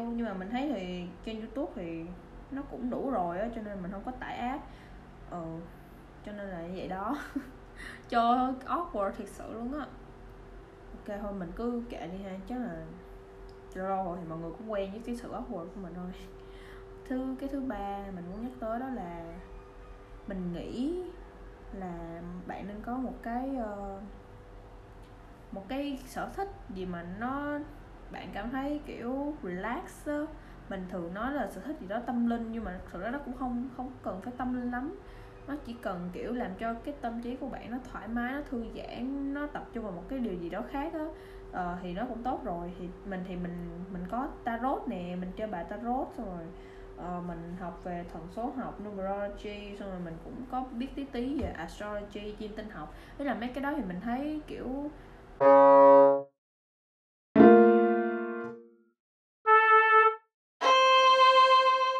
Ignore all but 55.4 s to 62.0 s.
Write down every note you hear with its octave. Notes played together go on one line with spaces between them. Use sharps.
C#3
A3 A#3 F4
A4
C5